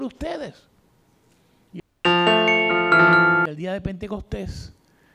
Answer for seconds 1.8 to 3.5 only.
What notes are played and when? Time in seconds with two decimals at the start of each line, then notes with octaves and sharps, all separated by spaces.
2.05 F3 F7
2.27 A3 F7
2.48 C#7
2.70 F3 F6
2.92 E3 F6
2.99 F3
3.07 E3
3.13 F6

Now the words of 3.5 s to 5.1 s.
el día de Pentecostés